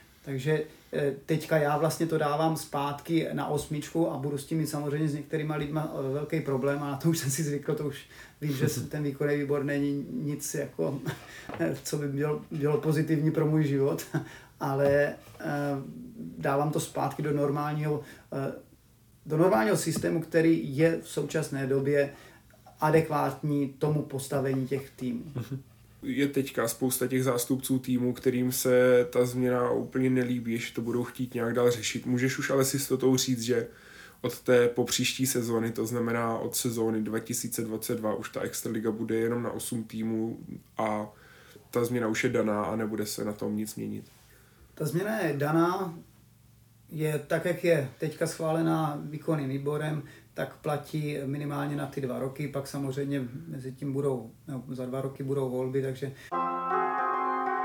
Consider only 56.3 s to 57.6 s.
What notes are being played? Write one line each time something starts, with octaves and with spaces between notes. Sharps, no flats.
F3 C4 E5 E6
F#4 G#4
C4
C6
F#4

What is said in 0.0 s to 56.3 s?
Takže eh, teďka já vlastně to dávám zpátky na osmičku a budu s tím mít samozřejmě s některýma lidma eh, velký problém a na to už jsem si zvykl, to už vím, že ten výkonný výbor není nic jako, co by bylo, bylo pozitivní pro můj život, ale eh, dávám to zpátky do normálního, do normálního systému, který je v současné době adekvátní tomu postavení těch týmů. Je teďka spousta těch zástupců týmu, kterým se ta změna úplně nelíbí, že to budou chtít nějak dál řešit. Můžeš už ale si s to říct, že od té popříští sezóny, to znamená od sezóny 2022, už ta Extraliga bude jenom na 8 týmů a ta změna už je daná a nebude se na tom nic měnit. Ta změna je daná, je tak, jak je teďka schválená výkonným výborem, tak platí minimálně na ty dva roky, pak samozřejmě mezi tím budou, no, za dva roky budou volby, takže